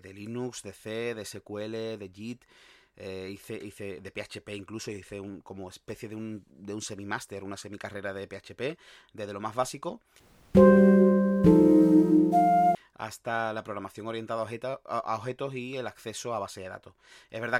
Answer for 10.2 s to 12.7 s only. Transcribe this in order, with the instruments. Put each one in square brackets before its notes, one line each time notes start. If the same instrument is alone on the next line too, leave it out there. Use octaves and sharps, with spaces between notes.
[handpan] G3 C5 [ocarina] F#4
[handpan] F3 A4 [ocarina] D#4
[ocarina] F5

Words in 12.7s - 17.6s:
hasta la programación orientada a, objetos y el acceso a base de datos. Es verdad